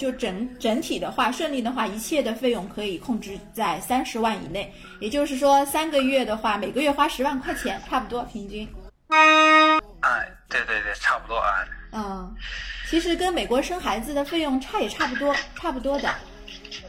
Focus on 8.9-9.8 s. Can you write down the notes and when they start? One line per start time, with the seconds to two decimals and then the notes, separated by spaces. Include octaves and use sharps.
9.12 D#4 D#6